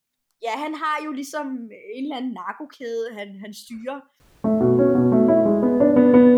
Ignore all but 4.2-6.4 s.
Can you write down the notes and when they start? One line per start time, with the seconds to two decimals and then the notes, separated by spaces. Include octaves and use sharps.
4.44 A3
4.60 B2
4.79 C#4
4.95 B2
5.12 A3
5.28 E4
5.45 G#3
5.62 B3
5.80 D4
5.96 B3
6.14 B3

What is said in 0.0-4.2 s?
ja, han har jo ligesom en eller anden narkokæde, han, han styrer.